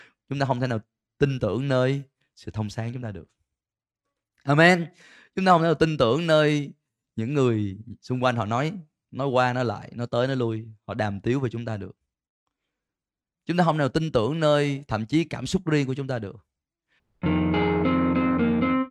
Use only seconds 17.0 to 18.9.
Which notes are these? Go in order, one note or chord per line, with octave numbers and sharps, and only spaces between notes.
F2 D#3
G#4
C4
C4
A#3
C4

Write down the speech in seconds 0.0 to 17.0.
chúng ta không thể nào tin tưởng nơi sự thông sáng chúng ta được. Amen. Chúng ta không thể nào tin tưởng nơi những người xung quanh họ nói nói qua, nói lại, nói tới, nói lui. Họ đàm tiếu về chúng ta được. Chúng ta không nào tin tưởng nơi, thậm chí cảm xúc riêng của chúng ta được.